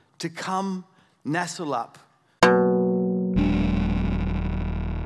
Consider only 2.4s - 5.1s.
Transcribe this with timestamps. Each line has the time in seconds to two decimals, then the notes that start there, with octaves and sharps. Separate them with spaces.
2.43 B2 F#3 A#3
3.36 D#1 G#3 D4